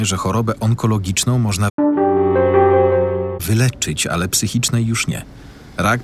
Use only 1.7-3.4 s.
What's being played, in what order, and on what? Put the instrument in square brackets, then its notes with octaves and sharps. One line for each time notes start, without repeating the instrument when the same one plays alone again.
[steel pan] D4
[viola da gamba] F#2 F#3 [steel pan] G4
[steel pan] G4
C5
G4
C5
C5
G4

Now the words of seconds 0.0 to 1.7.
że chorobę onkologiczną można